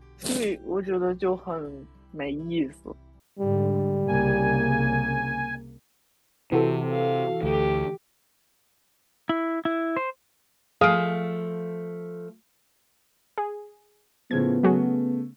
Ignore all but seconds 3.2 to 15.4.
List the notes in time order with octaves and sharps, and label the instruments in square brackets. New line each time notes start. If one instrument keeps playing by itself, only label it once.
[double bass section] G#2 D3 [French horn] G3
[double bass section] C2 C#3 A#3 [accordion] G#5
[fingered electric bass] C3 [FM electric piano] E3 F#4 A4
[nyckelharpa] F5
[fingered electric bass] D2 [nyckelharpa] G4
[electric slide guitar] E4
E4
C5
[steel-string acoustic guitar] F3 A3 [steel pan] G#4 F5 D#6
[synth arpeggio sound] G#4
[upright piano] A2 C#3 F3 [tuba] B3 [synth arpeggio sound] G#6
[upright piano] C#3 A3 [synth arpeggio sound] F#3 F#4 G#4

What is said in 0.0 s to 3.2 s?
对，我觉得就很没意思。